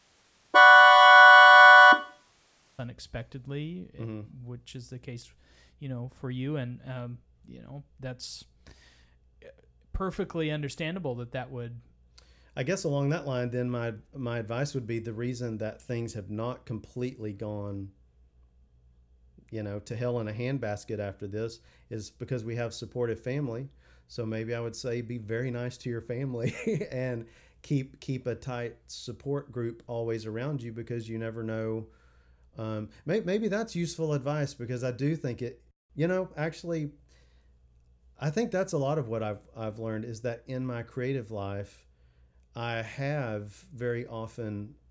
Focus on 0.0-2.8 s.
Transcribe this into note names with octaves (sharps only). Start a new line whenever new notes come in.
D5 F#5 B5 C#6 F#6